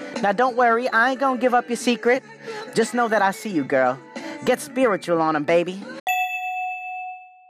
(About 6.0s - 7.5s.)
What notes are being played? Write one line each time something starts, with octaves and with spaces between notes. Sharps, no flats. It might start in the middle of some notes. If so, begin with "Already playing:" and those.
F#5 E7